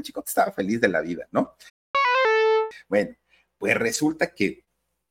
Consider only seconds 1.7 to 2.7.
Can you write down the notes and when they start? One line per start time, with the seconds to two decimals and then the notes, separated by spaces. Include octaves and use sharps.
1.95 C#5
2.05 B4
2.15 C5
2.25 A4